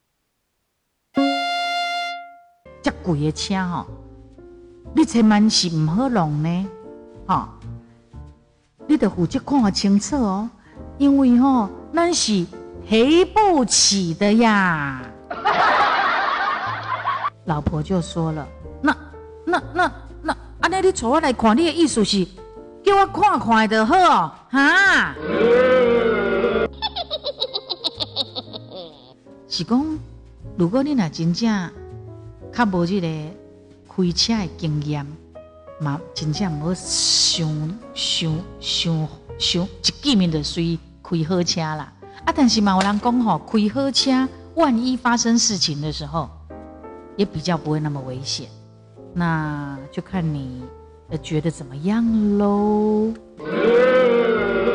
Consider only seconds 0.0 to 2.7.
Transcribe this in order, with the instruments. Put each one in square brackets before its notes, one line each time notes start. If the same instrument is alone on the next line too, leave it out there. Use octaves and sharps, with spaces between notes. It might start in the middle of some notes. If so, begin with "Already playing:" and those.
[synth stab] C#4 [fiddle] F5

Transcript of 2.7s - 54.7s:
这贵的车吼，你千万是唔好弄呢。哈，你得负责看清楚哦，因为吼，咱是赔不起的呀。老婆就说了，那那那那，安尼你带我来看，你的意思是叫我看看就好哦，哈？是讲，如果你若真正较无这个开车的经验。嘛，真正无想想想想一见面就随开好车啦。啊，但是嘛，有人讲吼，开好车，万一发生事情的时候，也比较不会那么危险。那就看你觉得怎么样喽。